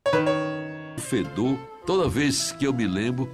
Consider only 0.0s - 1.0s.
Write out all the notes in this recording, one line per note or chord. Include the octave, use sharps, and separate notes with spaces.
C#5
D#3 B4
C#5